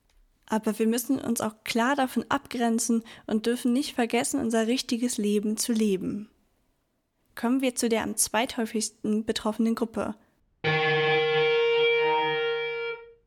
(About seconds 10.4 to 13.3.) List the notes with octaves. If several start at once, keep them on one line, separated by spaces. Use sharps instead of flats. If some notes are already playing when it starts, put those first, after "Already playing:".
A#4 G5